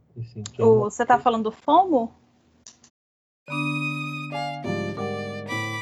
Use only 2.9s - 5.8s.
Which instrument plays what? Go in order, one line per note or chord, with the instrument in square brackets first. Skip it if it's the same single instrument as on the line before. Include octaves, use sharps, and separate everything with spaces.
[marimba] D3 B3 D4 [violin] D#6 D#7
[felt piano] D5 G#5 [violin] F5
[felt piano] C2 G#2 F3 [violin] D5
[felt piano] G#2 G3 D6 [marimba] A#4 F#5 [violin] D5
[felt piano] A2 C5 [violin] B5 D6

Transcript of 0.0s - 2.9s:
Assim, é uma... Você está falando do FOMO?